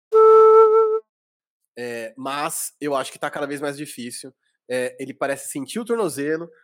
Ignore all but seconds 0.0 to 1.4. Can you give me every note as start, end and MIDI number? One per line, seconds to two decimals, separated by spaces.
0.13 0.96 69